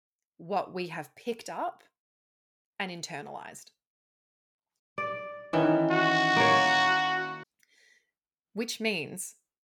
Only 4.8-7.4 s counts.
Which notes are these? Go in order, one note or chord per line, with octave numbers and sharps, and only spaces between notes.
D5
D#3 E3 C#4
F#4
A#3 C#5